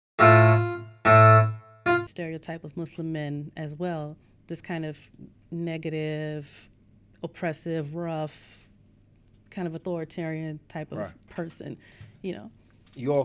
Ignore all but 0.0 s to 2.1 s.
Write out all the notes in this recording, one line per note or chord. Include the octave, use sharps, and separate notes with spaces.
A2 A3 F4
A2 A3
F4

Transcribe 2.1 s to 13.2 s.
stereotype of Muslim men as well. This kind of negative, oppressive, rough, kind of authoritarian type of Right. person, you know. You all